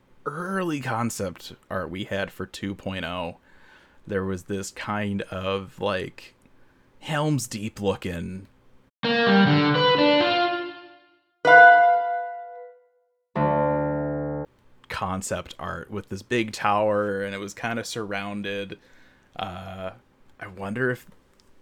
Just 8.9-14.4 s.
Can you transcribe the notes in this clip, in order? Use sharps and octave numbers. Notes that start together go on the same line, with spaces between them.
A#3
G3
D3
B4
D4
F4
B4 F5
D2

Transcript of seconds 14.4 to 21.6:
concept art with this big tower, and it was kind of surrounded. Uh, I wonder if